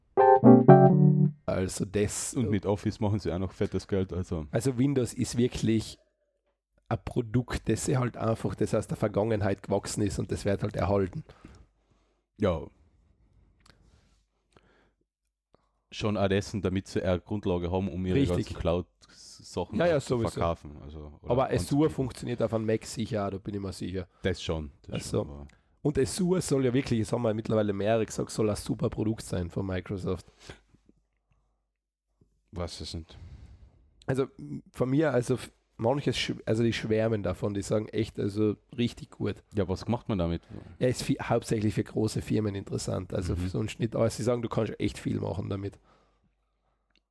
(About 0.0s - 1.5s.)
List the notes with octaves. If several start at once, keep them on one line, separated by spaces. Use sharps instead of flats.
G4 G#4 C5 G5 A5
B2 A3 B3 C#4 G4
C#3 F#3 F#4 D5 E5 G5
D3 F#3